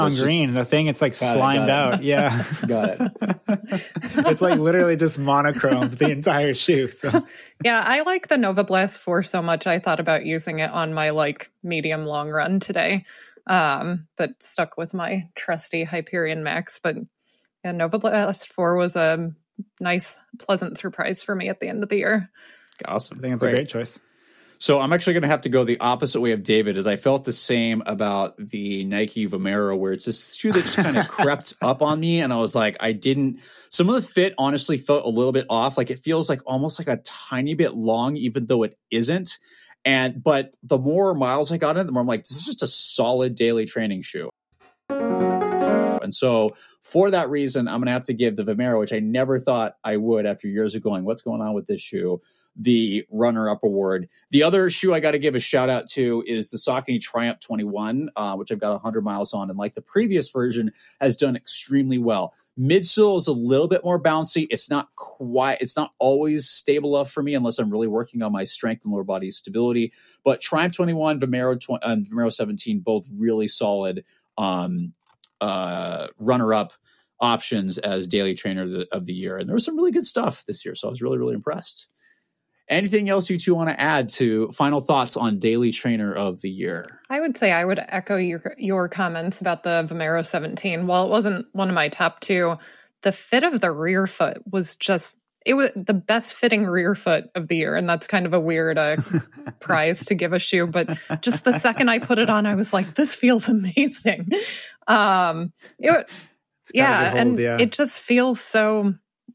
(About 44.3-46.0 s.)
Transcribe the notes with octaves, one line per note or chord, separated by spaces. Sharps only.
C#4
A#3
F#3
F#3
F#4
G#4
F#4
C#4
G#3
A#3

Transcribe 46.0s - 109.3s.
And so for that reason, I'm gonna have to give the Vomero, which I never thought I would after years of going, what's going on with this shoe? The runner up award. The other shoe I got to give a shout out to is the Saucony Triumph 21, uh, which I've got 100 miles on. And like the previous version, has done extremely well. Midsole is a little bit more bouncy. It's not quite, it's not always stable enough for me unless I'm really working on my strength and lower body stability. But Triumph 21, Vomero, 20, and Vomero 17, both really solid um, uh, runner up options as daily trainer of the, of the year. And there was some really good stuff this year. So I was really, really impressed. Anything else you two want to add to final thoughts on daily trainer of the year? I would say I would echo your your comments about the Vomero 17. While it wasn't one of my top two, the fit of the rear foot was just it was the best fitting rear foot of the year and that's kind of a weird uh, prize to give a shoe but just the second i put it on i was like this feels amazing um it, yeah and yeah. it just feels so